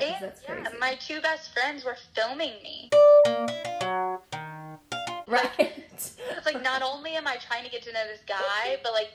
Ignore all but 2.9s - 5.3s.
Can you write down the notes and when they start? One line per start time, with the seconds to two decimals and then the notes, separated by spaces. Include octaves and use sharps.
2.92 D5
3.25 A#3
3.48 E4
3.65 F4
3.81 F#3
4.32 D#3
4.92 F5
5.07 F4